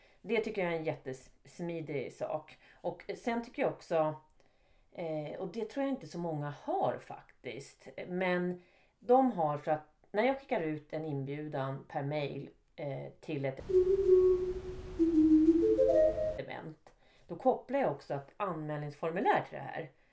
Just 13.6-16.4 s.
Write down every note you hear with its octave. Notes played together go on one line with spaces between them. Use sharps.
G4
F#4
G4
F#4
E4
D#4
D#4
E4
A4
C5
E5
D#5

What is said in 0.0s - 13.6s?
Det tycker jag är en jättesmidig sak. Och sen tycker jag också, eh, och det tror jag inte så många har faktiskt, men de har så att när jag skickar ut en inbjudan per mail eh, till ett